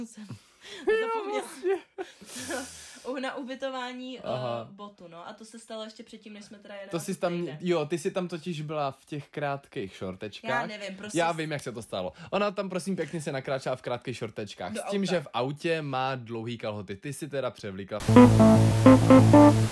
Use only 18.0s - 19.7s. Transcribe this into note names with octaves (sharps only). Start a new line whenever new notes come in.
A2
B3
A1
A1 A3
A2
A2
A1 C4
A1
C4
A2
A2 D4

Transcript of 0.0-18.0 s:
jsem zapomněla. na ubytování uh, botu, no. A to se stalo ještě předtím, než jsme teda jeli. To jsi tam, jo, ty jsi tam totiž byla v těch krátkých šortečkách. Já nevím, prostě. Já vím, jak se to stalo. Ona tam, prosím, pěkně se nakráčela v krátkých šortečkách. Do s tím, auta. že v autě má dlouhý kalhoty. Ty si teda převlíkla